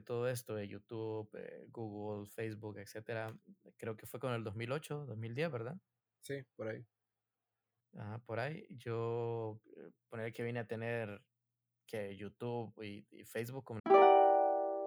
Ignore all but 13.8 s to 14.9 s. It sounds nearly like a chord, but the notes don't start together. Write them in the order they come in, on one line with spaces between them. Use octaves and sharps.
E4 G4 D5 A#4 F#5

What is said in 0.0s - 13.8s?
todo esto, de YouTube, eh, Google, Facebook, etcétera, creo que fue con el 2008, 2010, ¿verdad? Sí, por ahí. Ajá, por ahí. Yo, eh, poner que vine a tener que YouTube y, Facebook como